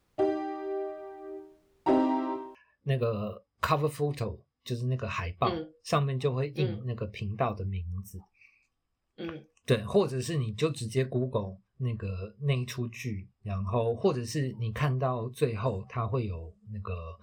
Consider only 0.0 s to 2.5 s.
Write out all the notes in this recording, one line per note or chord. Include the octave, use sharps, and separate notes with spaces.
D#4 G4
C4 D#4 E4 G4 A#5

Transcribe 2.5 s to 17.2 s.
那个 cover photo 就是那个海报、嗯。上面就会印嗯。那个频道的名字，嗯。对，或者是你就直接 Google 那个那一出剧，然后或者是你看到最后，它会有那个